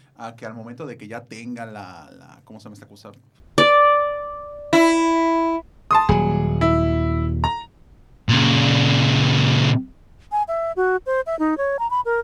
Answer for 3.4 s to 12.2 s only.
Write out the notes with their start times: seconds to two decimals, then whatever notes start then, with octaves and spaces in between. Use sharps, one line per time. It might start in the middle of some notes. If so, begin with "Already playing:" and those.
3.58 D5
4.73 E4
5.91 A5 C6 D#6
6.09 D#1 F#3 G#4
6.61 E4
7.44 A#5
8.29 A#2 C#3
10.32 G#5
10.48 E5
10.77 F#4
11.06 C5
11.27 E5
11.39 D#4
11.58 C#5
11.79 A#5
11.91 B5
12.05 A#4